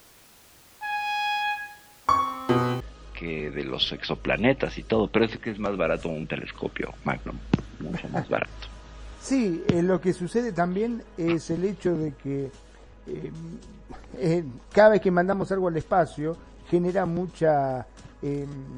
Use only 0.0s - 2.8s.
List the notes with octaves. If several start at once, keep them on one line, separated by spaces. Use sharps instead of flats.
G#5
C4 C#6
B2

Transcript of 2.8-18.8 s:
que de los exoplanetas y todo, pero es que es más barato un telescopio Magnum, mucho más barato. Sí, eh, lo que sucede también es el hecho de que eh, eh, cada vez que mandamos algo al espacio genera mucha eh,